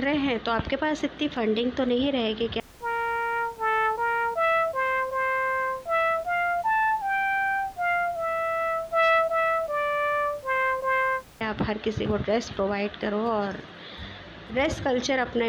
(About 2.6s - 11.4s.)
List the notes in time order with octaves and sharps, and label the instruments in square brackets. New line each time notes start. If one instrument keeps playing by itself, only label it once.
[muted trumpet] A#4
A4
A#4
E5
C5
C5
E5
F5
A5
G5
F5
E5
E5
E5
D5
C5
C5